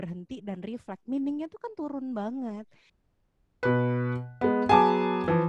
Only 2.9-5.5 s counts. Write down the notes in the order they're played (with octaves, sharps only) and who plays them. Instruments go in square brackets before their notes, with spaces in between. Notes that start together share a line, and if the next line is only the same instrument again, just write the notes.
[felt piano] B2 B4
G#3 B3
[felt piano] F#3 B3 G#4 [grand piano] G#5 A5 D6
[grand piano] E3 F3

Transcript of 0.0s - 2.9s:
berhenti dan reflect, meaningnya tuh kan turun banget.